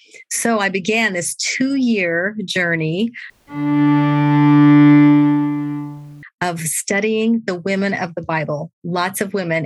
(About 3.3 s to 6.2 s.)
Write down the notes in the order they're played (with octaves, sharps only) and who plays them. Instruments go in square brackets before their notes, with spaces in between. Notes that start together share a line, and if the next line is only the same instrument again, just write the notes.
[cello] D3 D4